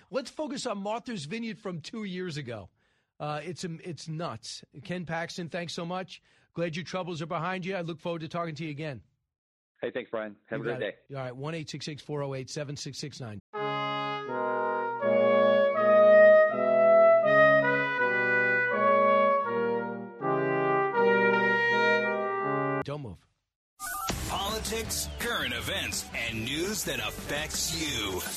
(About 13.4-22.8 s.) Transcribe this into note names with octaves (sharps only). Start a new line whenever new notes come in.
C#3 G#3 G#4
B2 G#3 A#4
A#2 G#3 C#5
A#2 G#3 D#5
B2 G#3 E5
C#3 G#3 D#5
B4
B2 G3 B4
A#2 G#3 C#5
A#2 G3 A#4
C#3 E3 G#3 G4
B2 G3 A#4
A#4
B2 G#3
G4
C#3 G#3